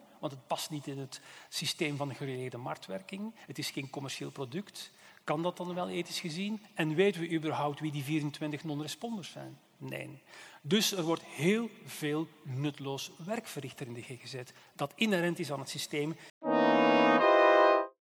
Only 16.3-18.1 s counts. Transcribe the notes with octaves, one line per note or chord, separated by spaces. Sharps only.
E3 A#3 B3 C#4 D#4
E4 F4 G4 B4 C5 D#5